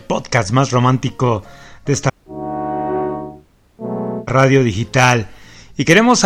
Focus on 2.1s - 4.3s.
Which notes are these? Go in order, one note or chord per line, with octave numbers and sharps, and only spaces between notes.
D2 D#4 F#4
B2 F#3 G#3 A3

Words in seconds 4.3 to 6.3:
radio digital. Y queremos